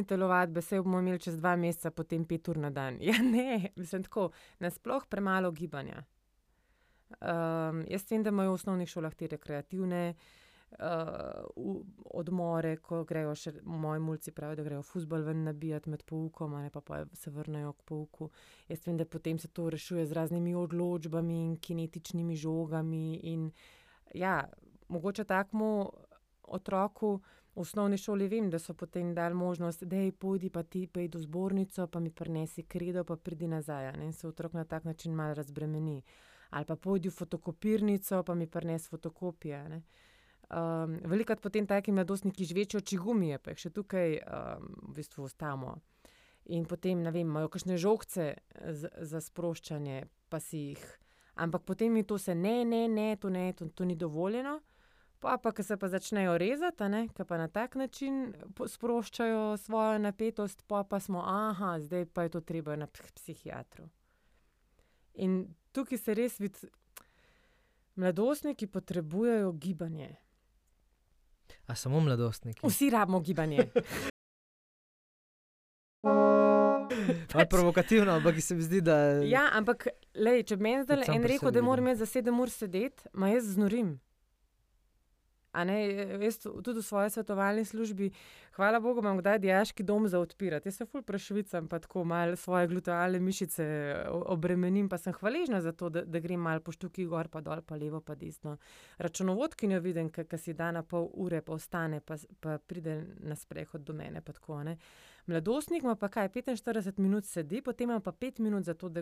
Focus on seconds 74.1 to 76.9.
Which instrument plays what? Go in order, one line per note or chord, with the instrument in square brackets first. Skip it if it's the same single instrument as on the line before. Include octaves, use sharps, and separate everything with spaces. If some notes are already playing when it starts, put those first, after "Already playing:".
[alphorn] G#3 [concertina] C#4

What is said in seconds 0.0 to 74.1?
telovadbe, se bomo imeli čez dva meseca, potem pet ur na dan. Ja, ne, mislim tako, nasploh premalo gibanja. Um, jaz vem, da imajo v osnovnih šolah te rekreativne uh, odmore, ko grejo še moji mulci, pravijo, da grejo fusbol ven nabijati med poukom, ne pa, pa se vrnejo k pouku. Jaz vem, da potem se to rešuje z raznimi odločbami in kinetičnimi žogami. In, ja, mogoče takmu otroku v osnovni šoli vem, da so potem dali možnost, da je pojdi pa ti pojdi v zbornico, pa mi prinesi kredo, pa pridi nazaj. In se otrok na tak način malo razbremeni. Ali pa pojdi v fotokopirnico, pa mi prinesi fotokopije. Um, Velikrat potem taki mladostniki žvečejo čigumije, pa jih še tukaj um, v bistvu ostamo. In potem, ne vem, imajo kakšne žogce za, za sproščanje, pa si jih. Ampak potem mi to se ne, ne, ne, to ne, to, to ni dovoljeno. Pa, pa ki se pa začnejo rezati, ki pa na tak način sproščajo svojo napetost, pa, pa smo, ah, zdaj pa je to treba na psihiatru. In tukaj se res vidi, mladostniki potrebujejo gibanje. A samo mladostniki? Vsi rabimo gibanje.